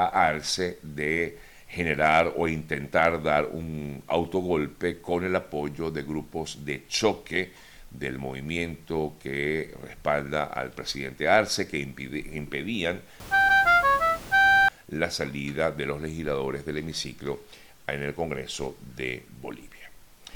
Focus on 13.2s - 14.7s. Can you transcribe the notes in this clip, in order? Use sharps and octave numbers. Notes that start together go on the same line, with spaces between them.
G5
G5
F5
C#5
E5
G5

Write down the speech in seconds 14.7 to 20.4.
la salida de los legisladores del hemiciclo en el Congreso de Bolivia.